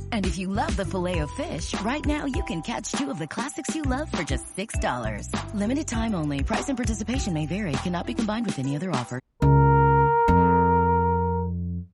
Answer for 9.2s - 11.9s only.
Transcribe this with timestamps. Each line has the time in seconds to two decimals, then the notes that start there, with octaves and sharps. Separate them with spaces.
9.42 C#2 A#4
10.28 F2